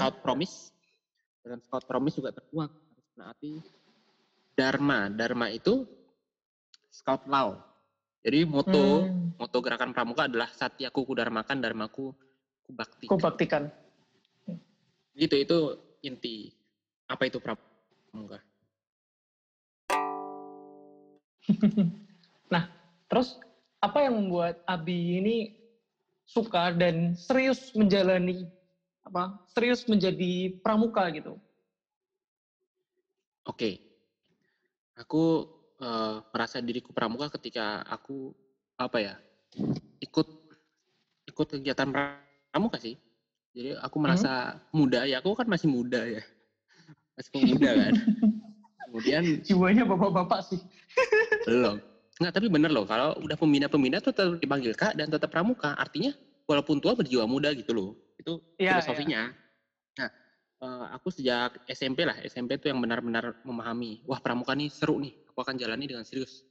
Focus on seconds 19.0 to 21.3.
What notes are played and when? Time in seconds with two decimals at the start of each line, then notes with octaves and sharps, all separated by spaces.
19.90 D3 G3